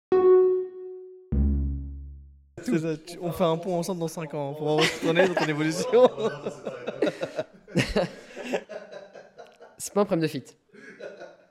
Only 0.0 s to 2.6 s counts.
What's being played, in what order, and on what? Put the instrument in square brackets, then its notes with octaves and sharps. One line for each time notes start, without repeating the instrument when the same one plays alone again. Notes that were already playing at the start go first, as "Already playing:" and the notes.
[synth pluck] F#4
C#2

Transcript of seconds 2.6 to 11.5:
Tout. Ça, on fait un pont ensemble dans 5 ans pour retourner dans ton évolution. C'est pas un problème de fit.